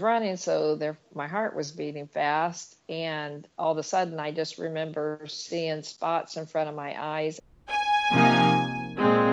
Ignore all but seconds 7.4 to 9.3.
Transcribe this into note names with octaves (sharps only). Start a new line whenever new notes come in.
G#5
C3 F3 A#3 D#4
A#2 G#3 C4